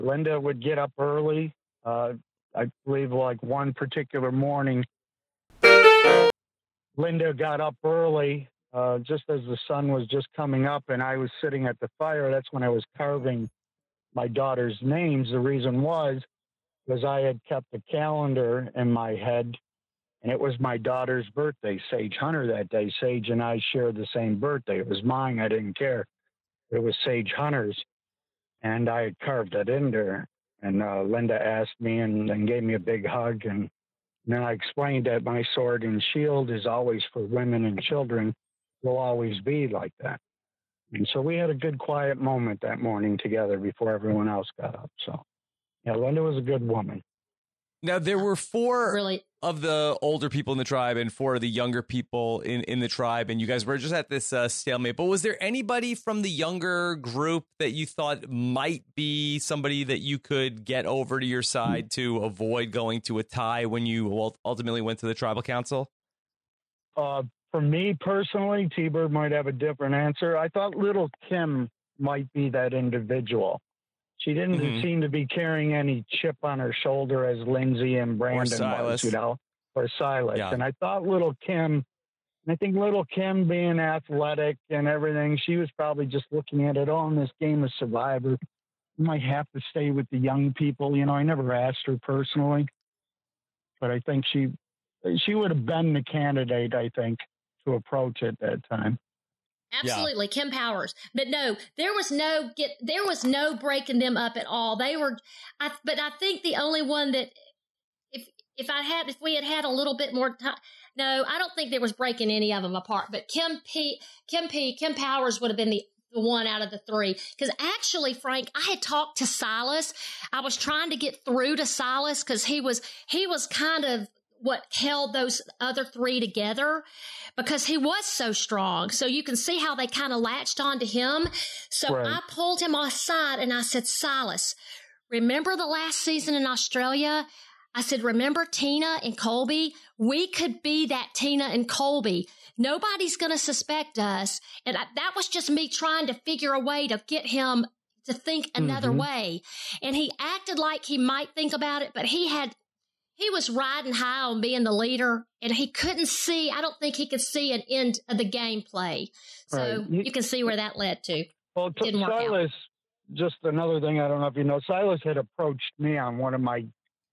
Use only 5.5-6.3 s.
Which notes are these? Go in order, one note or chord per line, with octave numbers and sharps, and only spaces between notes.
A#2 G3 A#4
A4
D3 F3 A3 A#4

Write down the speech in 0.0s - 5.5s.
Linda would get up early. Uh, I believe like one particular morning,